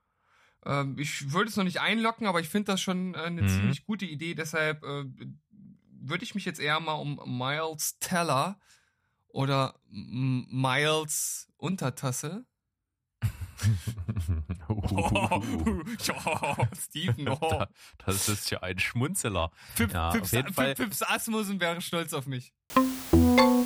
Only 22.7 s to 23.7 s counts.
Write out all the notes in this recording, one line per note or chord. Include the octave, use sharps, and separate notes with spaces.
C4
E2 B3
C5 A5 C#6